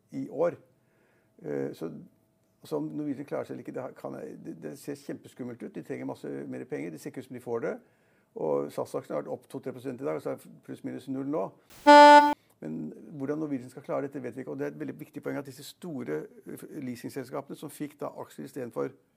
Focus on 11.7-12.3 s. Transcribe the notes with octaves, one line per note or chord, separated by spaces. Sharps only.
D4